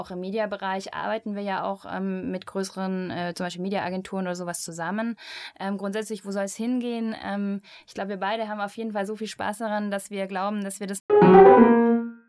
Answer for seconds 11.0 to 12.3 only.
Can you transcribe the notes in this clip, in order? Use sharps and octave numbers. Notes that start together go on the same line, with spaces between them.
G#4
F#3
G4
B3
A#3